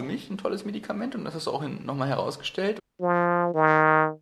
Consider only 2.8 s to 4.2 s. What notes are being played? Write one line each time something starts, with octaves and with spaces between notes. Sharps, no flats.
F3
D#3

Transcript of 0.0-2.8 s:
mich ein tolles Medikament und das ist auch nochmal herausgestellt.